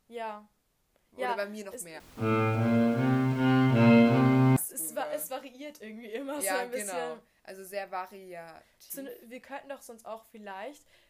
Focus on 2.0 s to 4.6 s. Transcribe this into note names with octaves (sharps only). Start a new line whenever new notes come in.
A2
A#2
C3
C3
A#2
C3